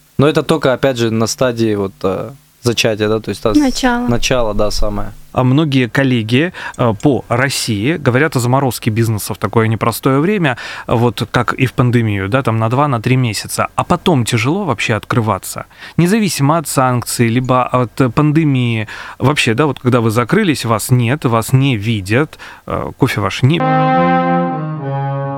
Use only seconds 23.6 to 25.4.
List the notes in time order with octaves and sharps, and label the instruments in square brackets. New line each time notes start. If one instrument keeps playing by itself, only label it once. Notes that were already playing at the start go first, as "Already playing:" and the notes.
Already playing: [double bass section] D#3 [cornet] C4
[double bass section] F3
F3
D#3
[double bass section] C#3 [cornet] C#4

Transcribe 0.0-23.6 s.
Но это только, опять же, на стадии вот а, зачатия, да, то есть та- Начало. начало, да, самое. А многие коллеги э, по России говорят о заморозке бизнеса в такое непростое время, вот как и в пандемию, да, там на 2-3 месяца, а потом тяжело вообще открываться, независимо от санкций, либо от э, пандемии. Вообще, да, вот когда вы закрылись, вас нет, вас не видят, э, кофе ваш не